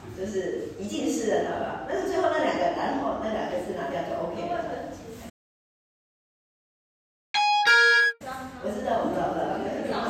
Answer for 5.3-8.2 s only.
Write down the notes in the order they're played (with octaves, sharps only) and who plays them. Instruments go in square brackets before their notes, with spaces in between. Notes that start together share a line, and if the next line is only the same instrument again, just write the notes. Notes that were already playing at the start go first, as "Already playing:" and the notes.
[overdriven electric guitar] G#5
[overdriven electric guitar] A#4 [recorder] G#6